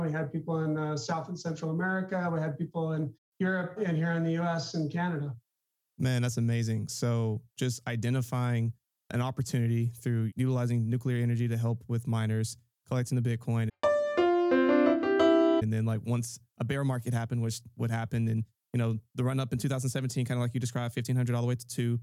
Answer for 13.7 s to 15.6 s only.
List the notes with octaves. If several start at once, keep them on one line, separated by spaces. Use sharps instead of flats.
D5
F4
C4
D4
E4
G4
E4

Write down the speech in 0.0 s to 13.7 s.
We had people in uh, South and Central America. We had people in Europe and here in the US and Canada. Man, that's amazing. So just identifying an opportunity through utilizing nuclear energy to help with miners collecting the Bitcoin.